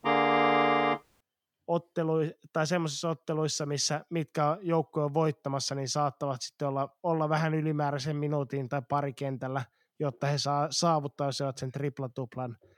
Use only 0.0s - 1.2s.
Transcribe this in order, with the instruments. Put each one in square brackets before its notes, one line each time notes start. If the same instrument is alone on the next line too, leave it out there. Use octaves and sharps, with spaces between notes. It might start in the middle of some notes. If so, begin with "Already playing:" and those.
[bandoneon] D3 A#3 G#4 A#5 C6 D6